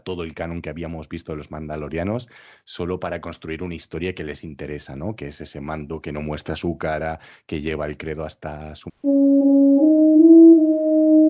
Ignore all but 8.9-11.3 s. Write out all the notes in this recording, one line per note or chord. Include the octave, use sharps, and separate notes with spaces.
C#4
C#4
D#4
E4
D#4